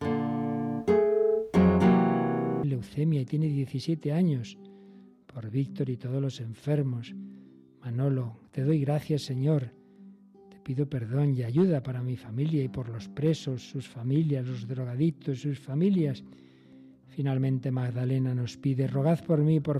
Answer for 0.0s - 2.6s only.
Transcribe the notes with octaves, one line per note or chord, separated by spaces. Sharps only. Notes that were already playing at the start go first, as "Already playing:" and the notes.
A#2 D3
A3 G#4
F2 E3 F#3 G#3 C4
C3 E3 F#3 A#3 G4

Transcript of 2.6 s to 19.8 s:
leucemia y tiene 17 años. Por Víctor y todos los enfermos. Manolo, te doy gracias, Señor. Te pido perdón y ayuda para mi familia y por los presos, sus familias, los drogadictos, sus familias. Finalmente Magdalena nos pide, rogad por mí, por